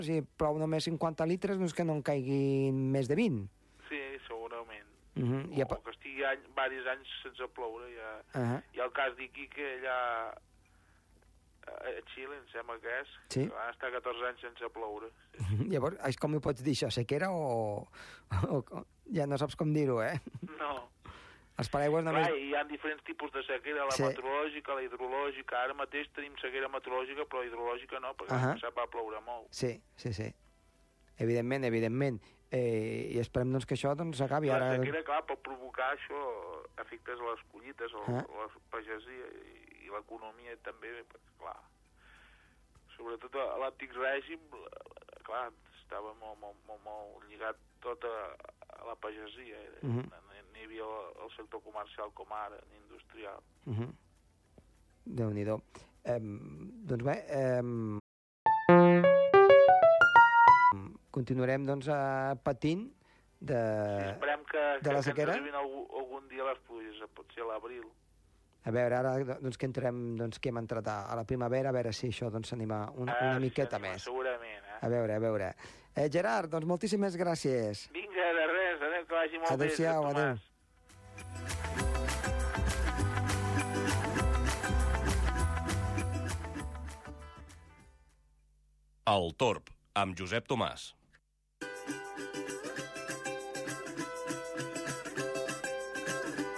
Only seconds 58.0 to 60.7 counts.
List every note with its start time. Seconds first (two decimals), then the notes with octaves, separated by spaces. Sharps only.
58.46 A5
58.69 F3
59.04 C#5
59.34 G4
59.50 C#5
59.68 F#5
59.82 E5
60.01 F6
60.16 A#5
60.48 B5